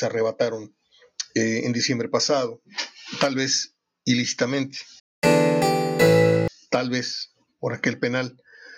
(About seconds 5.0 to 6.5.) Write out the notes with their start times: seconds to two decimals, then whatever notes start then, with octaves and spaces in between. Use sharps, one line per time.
5.23 E2 D3 D4
5.62 G4
6.00 A1 A2 E3 B4